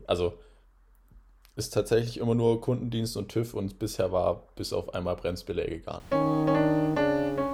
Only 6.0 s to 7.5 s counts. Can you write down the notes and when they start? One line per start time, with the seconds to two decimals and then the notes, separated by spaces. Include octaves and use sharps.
6.12 D#3 C#4
6.47 C#4
6.54 D4
6.96 C#3 D4
7.38 C#4